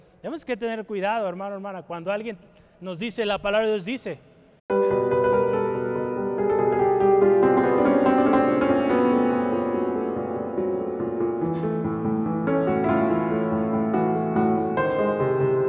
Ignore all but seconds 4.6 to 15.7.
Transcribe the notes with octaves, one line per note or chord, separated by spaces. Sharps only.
G3 B4
B2 B4
B2 B4
B4
G3 A#4
G3 A4
B2
B2
G3
G3 G#4
A4
B2 G#4
G#4
B2 G4
G3 G4
G3 F4
B2 C4
C4
B2 B3
D4
G3 C#4
F#3 C4
D4
A3 C#4
C4
A#2
C#4
A#2
F#3 B3
A3
A#2
A#2
F#3
A3
A#2
A#2
F#3
A3
A#2
A#2
E3
A3
A2
A2
E3
A3 C#4
A2 F#4
E4
A2 F4
E3 E4
A3
A2
A2
E3 F#4
A3
A2 F#4
A2
D#3 C5
G#3
C3
C3